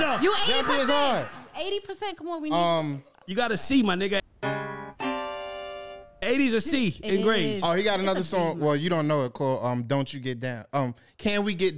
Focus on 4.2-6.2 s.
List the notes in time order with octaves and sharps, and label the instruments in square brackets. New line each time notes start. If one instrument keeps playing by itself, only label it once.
[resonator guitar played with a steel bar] C#3 G3 G#3
[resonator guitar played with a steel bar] C4 G4 A5 [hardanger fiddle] D5 F5